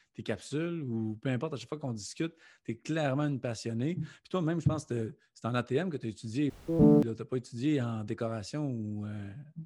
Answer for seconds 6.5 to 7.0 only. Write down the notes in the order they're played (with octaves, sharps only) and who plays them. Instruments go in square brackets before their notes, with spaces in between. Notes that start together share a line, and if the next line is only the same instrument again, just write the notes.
[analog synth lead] E3
[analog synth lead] D3 [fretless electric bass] E3 A3 D4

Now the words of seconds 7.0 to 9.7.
Tu n'as pas étudié en décoration ou. Euh,